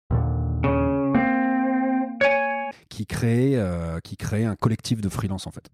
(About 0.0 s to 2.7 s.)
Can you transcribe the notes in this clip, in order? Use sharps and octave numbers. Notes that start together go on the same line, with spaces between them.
D#2 A#2 D3
C#3
A#3 C4
C#5 G#5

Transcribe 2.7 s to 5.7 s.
qui créait, euh, qui créait un collectif de freelance en fait.